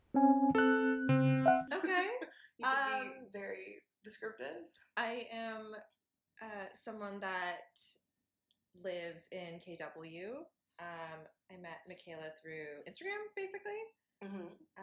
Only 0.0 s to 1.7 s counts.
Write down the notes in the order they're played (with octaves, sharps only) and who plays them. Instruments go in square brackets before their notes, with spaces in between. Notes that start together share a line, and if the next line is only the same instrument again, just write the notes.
[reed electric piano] C4 C#4 G#5
[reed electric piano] C4 [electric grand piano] A4 F#6
[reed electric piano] C#3 [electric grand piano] C4
[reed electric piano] E5 F#5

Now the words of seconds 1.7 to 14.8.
Okay. you can Um, be very descriptive. I am uh, someone that lives in KW. Um, I met Michaela through Instagram, basically. Mm-hmm.